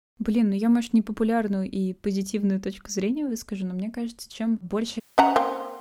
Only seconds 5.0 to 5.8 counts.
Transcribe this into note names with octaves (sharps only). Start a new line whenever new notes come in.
C#4 F#5 A#5
A#3 C4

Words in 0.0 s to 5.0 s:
Блин, ну я, может, непопулярную и позитивную точку зрения выскажу, но мне кажется, чем больше